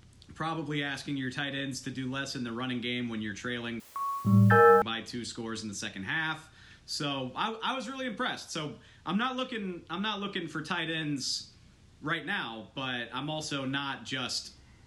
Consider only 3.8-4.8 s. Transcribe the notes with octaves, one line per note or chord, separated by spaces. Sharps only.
C#6
A2 G3
A#4 D#5 G#5 E6 G6 A6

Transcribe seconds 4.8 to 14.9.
by two scores in the second half. So I, I was really impressed. So I'm not looking I'm not looking for tight ends right now, but I'm also not just